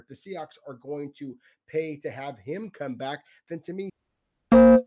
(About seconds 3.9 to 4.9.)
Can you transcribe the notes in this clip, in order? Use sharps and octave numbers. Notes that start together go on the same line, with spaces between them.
A#3 C5